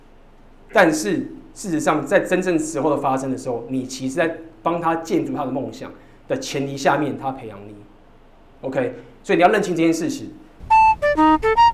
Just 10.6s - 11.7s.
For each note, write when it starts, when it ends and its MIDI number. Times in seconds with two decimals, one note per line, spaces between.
10.70 10.91 81
11.02 11.14 74
11.16 11.35 63
11.43 11.53 69
11.57 11.67 82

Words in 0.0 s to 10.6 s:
但是事实上，在真正时候的发生的时候，你其实在帮他建筑他的梦想的前提下面，他培养你。OK，所以你要认清这件事情，